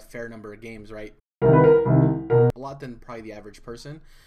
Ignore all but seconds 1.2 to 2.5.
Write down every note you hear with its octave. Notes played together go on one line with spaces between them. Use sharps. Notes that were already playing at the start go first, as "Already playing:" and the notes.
C2 C3 D#3 A#4
B4
A#4
C2 C3 D#3
B2 A#4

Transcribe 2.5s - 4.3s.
A lot than probably the average person.